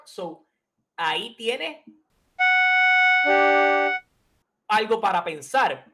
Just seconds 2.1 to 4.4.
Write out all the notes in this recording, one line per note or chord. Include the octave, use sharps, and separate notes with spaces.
F#5
D4 G4